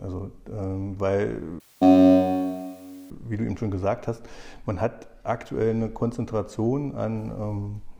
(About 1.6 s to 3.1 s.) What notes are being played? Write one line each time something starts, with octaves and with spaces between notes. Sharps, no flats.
F#2